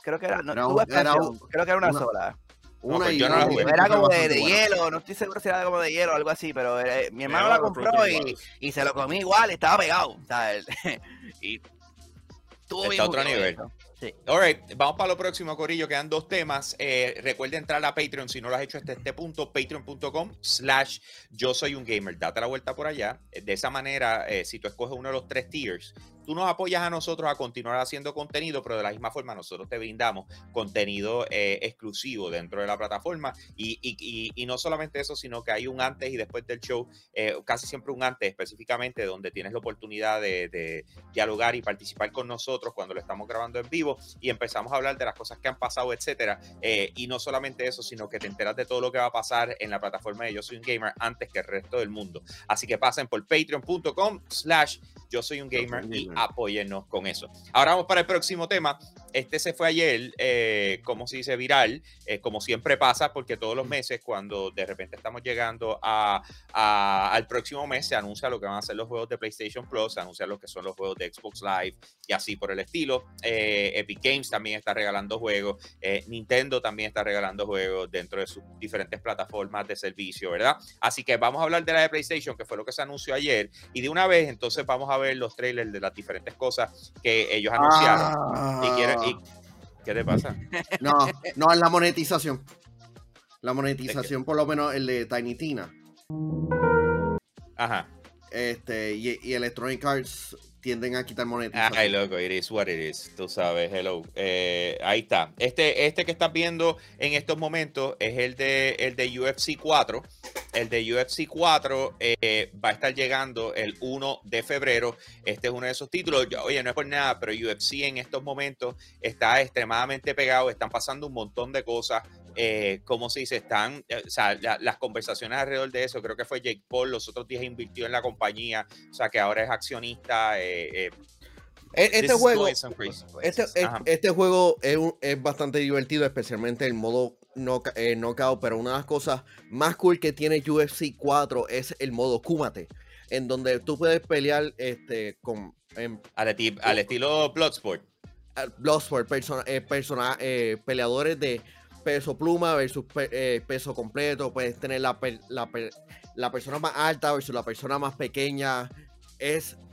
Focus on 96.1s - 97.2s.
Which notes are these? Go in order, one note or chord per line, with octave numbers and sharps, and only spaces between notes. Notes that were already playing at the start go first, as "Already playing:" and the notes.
Already playing: D#3
E2
B4
E2 A#4
G#3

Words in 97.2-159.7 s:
Ajá. Este, y, y Electronic Arts tienden a quitar monetización. Ay, loco, it is what it is. Tú sabes, hello. Eh, ahí está. Este, este que estás viendo en estos momentos es el de, el de UFC 4. El de UFC 4 eh, va a estar llegando el 1 de febrero. Este es uno de esos títulos. Oye, no es por nada, pero UFC en estos momentos está extremadamente pegado. Están pasando un montón de cosas eh, ¿cómo se dice? Están, eh, o sea, las conversaciones alrededor de eso, creo que fue Jake Paul, los otros días invirtió en la compañía, o sea, que ahora es accionista. Eh, eh e-, este juego, este, este, juego es, es, bastante divertido, especialmente el modo knockout, pero una de las cosas más cool que tiene UFC 4 es el modo Kumate, en donde tú puedes pelear este, con... al, estilo Bloodsport. Bloodsport, persona, peleadores de peso pluma versus eh, peso completo, puedes tener la, la, persona más alta versus la persona más pequeña. Es